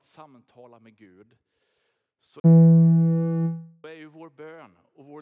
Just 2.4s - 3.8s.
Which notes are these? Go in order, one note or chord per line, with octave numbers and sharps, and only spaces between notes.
E3